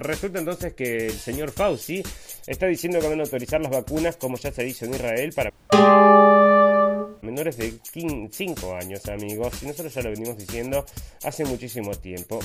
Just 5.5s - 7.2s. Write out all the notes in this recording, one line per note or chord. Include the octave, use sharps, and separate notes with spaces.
G#3 G4 G#4 D5